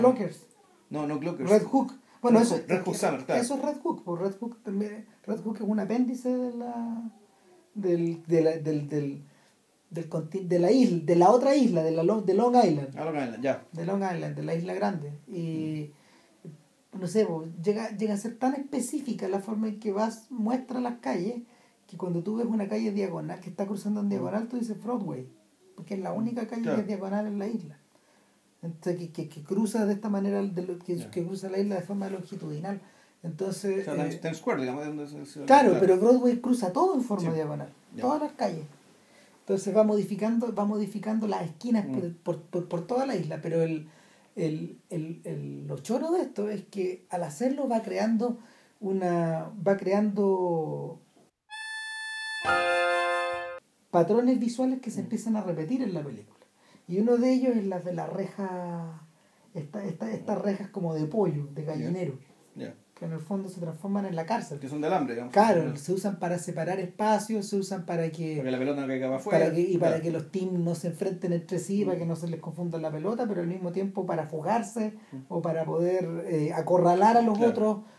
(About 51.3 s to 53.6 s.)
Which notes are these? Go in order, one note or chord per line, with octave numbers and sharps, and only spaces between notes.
A5
F4 C5 G5 D#6 F6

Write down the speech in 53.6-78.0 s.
patrones visuales que se Mm. empiezan a repetir en la película. Y uno de ellos es la de la reja, esta, esta, estas rejas como de pollo, de gallinero, que en el fondo se transforman en la cárcel. Que son de alambre, digamos. Claro, Para se usan para separar espacios, se usan para que, que la pelota no caiga para afuera. para que y para Claro. que los teams no se enfrenten entre sí, para que no se les confunda la pelota, pero al mismo tiempo para fugarse o para poder eh, acorralar a los Claro. otros